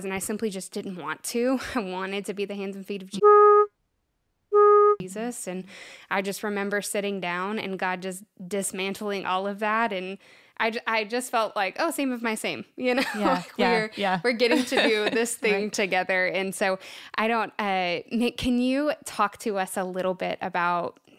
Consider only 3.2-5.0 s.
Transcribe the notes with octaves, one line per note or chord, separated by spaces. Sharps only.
G#4
G#4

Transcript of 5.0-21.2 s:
Jesus, and I just remember sitting down and God just dismantling all of that and I, I just felt like, oh, same of my same, you know, yeah, like yeah, we're, yeah. we're getting to do this thing right. together. And so I don't, uh, Nick, can you talk to us a little bit about